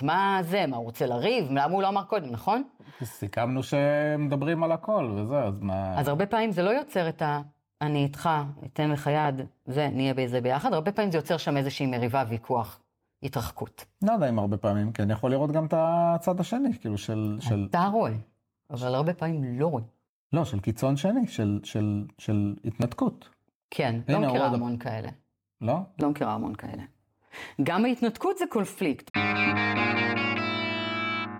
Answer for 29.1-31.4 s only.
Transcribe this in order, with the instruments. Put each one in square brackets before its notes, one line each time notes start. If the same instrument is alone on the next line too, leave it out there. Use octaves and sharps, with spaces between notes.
[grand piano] G#2 [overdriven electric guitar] G3
[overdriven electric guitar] G3
[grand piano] G#2
[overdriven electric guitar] A#3
[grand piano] A#2 [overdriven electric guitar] G#3
[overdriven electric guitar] A#3
C#4
E4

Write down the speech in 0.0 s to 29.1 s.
מה זה? מה הוא רוצה לריב? למה הוא לא אמר קודם, נכון? סיכמנו שמדברים על הכל וזה, אז מה... אז הרבה פעמים זה לא יוצר את ה... אני איתך, אתן לך יד, זה, נהיה בזה ביחד, הרבה פעמים זה יוצר שם איזושהי מריבה, ויכוח, התרחקות. לא יודע אם הרבה פעמים, כי אני יכול לראות גם את הצד השני, כאילו של... של... אתה רואה, אבל הרבה פעמים לא רואים. לא, של קיצון שני, של, של, של התנתקות, כן, לא מכירה המון כאלה. לא? לא מכירה המון כאלה. גם ההתנתקות זה קונפליקט.